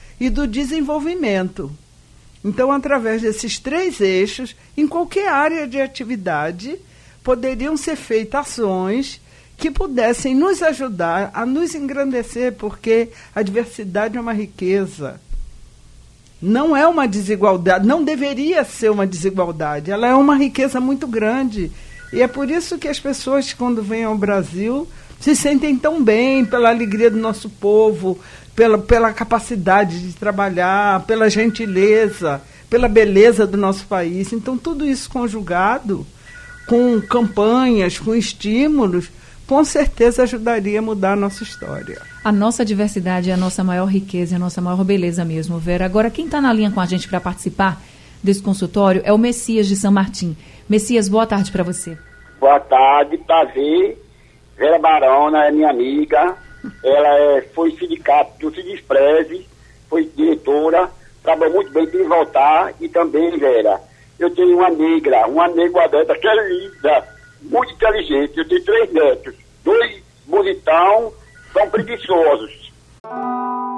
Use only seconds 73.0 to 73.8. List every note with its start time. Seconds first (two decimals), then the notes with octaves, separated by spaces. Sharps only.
73.04 A3
73.10 B3
73.16 G4
73.22 B3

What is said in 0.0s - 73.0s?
e do desenvolvimento. Então, através desses três eixos, em qualquer área de atividade, poderiam ser feitas ações que pudessem nos ajudar a nos engrandecer, porque a diversidade é uma riqueza. Não é uma desigualdade, não deveria ser uma desigualdade, ela é uma riqueza muito grande. E é por isso que as pessoas, quando vêm ao Brasil, se sentem tão bem pela alegria do nosso povo, pela, pela capacidade de trabalhar, pela gentileza, pela beleza do nosso país. Então, tudo isso conjugado com campanhas, com estímulos, com certeza ajudaria a mudar a nossa história. A nossa diversidade é a nossa maior riqueza, é a nossa maior beleza mesmo, Vera. Agora, quem está na linha com a gente para participar desse consultório é o Messias de São Martim. Messias, boa tarde para você. Boa tarde, prazer. Vera Barona é minha amiga, ela é, foi sindicato do Cidispreze, foi diretora, trabalhou muito bem para voltar e também, Vera, eu tenho uma negra, uma negra dessa que é linda, muito inteligente. Eu tenho três netos, dois bonitão, são preguiçosos,